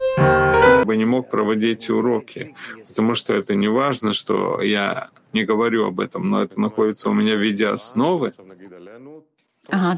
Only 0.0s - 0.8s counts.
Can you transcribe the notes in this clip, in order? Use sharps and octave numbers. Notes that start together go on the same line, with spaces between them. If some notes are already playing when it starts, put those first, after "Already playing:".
Already playing: C5
D#2 D#3
A#4
C3 B4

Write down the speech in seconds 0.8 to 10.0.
бы не мог проводить уроки, потому что это не важно, что я не говорю об этом, но это находится у меня в виде основы. Ага,